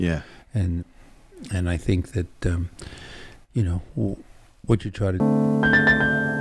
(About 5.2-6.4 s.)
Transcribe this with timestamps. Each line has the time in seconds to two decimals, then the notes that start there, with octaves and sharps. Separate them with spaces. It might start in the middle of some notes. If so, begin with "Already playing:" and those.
Already playing: D3 A3 C4
5.63 G6
5.73 A6
5.87 A6
6.00 G6